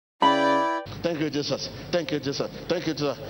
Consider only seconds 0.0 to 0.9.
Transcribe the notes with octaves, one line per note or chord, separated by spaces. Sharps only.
C#3 E4 B4 D5 G5 B5